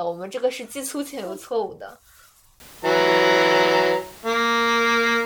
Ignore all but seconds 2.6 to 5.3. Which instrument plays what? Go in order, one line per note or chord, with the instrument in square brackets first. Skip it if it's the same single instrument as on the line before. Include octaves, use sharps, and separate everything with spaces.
[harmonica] E3 F#3 A#5
A#3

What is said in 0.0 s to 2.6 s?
我们这个是既粗浅又错误的。